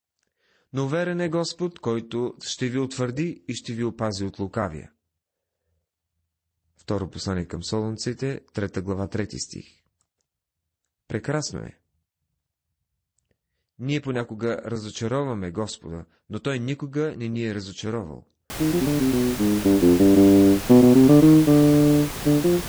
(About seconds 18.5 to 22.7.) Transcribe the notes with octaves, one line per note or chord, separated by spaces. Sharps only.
D#3
F3
C3
D3
C3
B2
G#2
G2
F2
G2
G2
B2
B2
C3
D3
D#3
D3
D3
F3